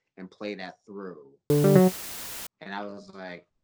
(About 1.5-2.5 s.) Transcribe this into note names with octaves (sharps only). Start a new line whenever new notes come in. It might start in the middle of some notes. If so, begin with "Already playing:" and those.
Already playing: D3
G3
F#3